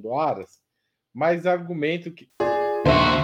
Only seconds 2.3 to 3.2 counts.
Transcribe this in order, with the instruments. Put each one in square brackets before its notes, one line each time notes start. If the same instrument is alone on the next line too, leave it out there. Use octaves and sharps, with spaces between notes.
[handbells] F4 D5 [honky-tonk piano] G#4
[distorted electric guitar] D#2 F#4 [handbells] D4 [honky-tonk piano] C5 E5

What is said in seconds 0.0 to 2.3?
do Aras, mas argumento que